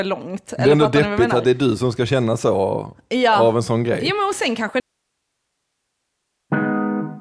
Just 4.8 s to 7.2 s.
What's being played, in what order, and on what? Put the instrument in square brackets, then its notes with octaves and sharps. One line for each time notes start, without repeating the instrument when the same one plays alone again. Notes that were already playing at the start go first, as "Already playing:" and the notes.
[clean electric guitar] D#3 G#3 B3 D#4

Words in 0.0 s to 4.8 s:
långt. Det är ändå deppigt att det är du som ska känna så Ja. av en sån grej. Ja men och sen kanske